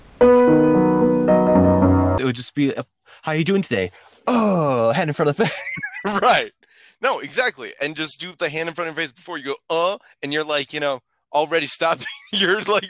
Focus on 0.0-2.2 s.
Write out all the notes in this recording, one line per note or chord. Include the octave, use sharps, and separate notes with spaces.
B3 B4
D#3
F#3
B3
F#3 D#5
D#5
F#2
D#5
F#2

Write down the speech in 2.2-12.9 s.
it would just be, "How you doing today?" Oh, hand in front of the face. right. No, exactly. And just do the hand in front of your face before you go, uh, and you're like, you know, already stopping your like